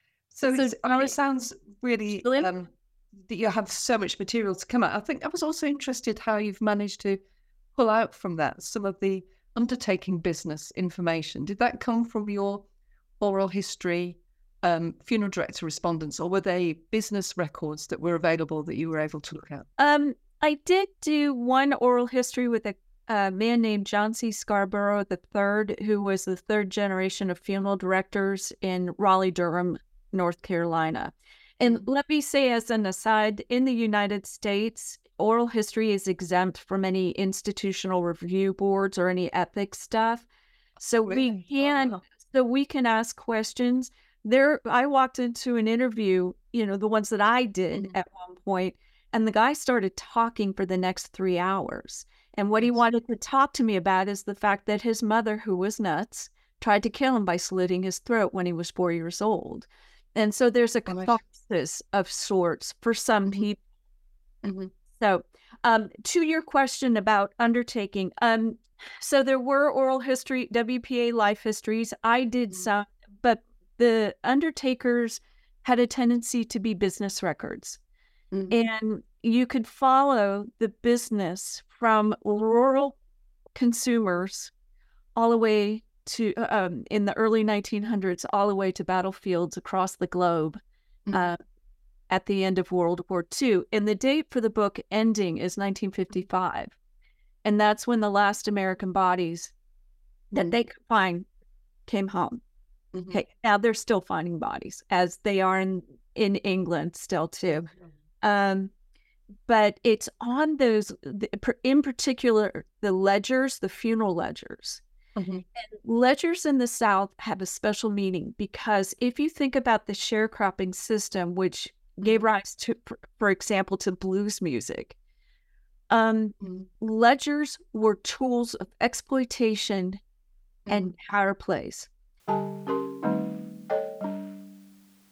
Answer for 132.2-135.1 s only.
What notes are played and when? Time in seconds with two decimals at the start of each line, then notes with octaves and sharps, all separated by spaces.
132.28 D3 G3 G4 A4 G#5 A5
132.67 C#4 G4 A#4 C6
133.03 D#3 G3 A3 C4 D#4
133.70 A4 C#5 D#5 G5
134.01 G3 D4